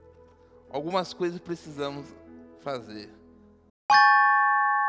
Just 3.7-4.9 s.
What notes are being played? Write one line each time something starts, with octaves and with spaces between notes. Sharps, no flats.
G#5 C#6 G6 A6